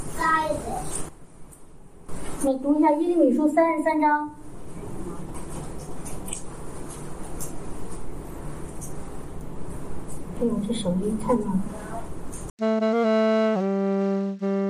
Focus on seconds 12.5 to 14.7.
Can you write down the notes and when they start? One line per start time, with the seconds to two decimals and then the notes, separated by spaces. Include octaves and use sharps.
12.61 A3
12.81 A3
12.93 A#3
13.04 A3
13.56 F#3
13.61 G3
14.41 G3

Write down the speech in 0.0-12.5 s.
side is it? 你读一下耶利米书三十三章。哎呦，这手机太慢了。